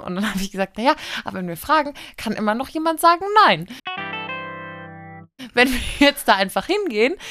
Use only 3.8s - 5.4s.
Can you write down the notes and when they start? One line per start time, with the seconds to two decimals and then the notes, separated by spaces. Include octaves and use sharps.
3.87 F#4
3.97 G2 E3 G3 G4
4.13 A4
4.29 C5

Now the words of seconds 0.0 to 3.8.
Und dann habe ich gesagt, naja, aber wenn wir fragen, kann immer noch jemand sagen nein.